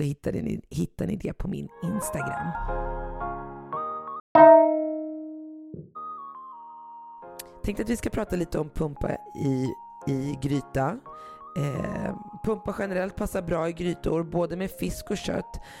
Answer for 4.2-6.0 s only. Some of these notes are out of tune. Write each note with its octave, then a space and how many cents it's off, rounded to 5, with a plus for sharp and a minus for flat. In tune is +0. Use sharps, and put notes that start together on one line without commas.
D#4 +0 E5 +0